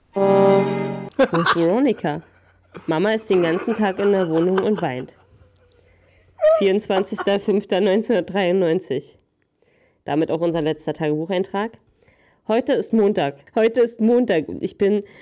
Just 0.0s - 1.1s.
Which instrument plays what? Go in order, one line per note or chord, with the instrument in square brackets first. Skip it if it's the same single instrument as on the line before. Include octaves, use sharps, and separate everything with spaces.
[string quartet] C#3 F#3 A#3 D#4 G#4 [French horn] G3